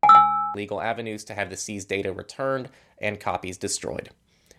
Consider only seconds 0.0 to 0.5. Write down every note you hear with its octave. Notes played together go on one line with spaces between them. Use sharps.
G#5
E6
G#5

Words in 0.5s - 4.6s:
legal avenues to have the seized data returned and copies destroyed.